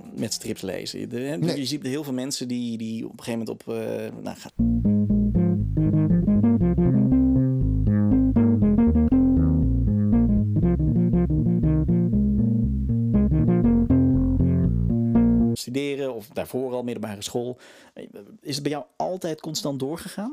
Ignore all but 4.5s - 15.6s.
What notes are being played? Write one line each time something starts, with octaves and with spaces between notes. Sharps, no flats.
A#1 A#3
G#2 G#3
A#1 G#3
G#2 F3
G#1
D#3
G#2
D#3
G#1 F3
F3
G#3
G#2
A#3
C2 F3
F3
C3
G#3
C2 C4
C3
G#1
G#2
G#1 C4
G#2 A#3
F1 G#3
A#3
D#2
A#3
F1 C4
D#2
A#1
G#2
A#1 A#3
G#3
G#2
D#3
C2 F3
D#3
A#2
F3
C2 F3
D#3
A#2
F3
C2 D#3
A#2 F3
C2 G#3
A#2
C2
A#2
C2 G#3
D#3
A#2
F3
F1 A#3
F2 C3 C4
F1
F2 C3
A#1
A#2
A#1 A#3
A#2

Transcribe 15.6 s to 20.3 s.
studeren of daarvoor al middelbare school. Eh, Is het bij jou altijd constant doorgegaan?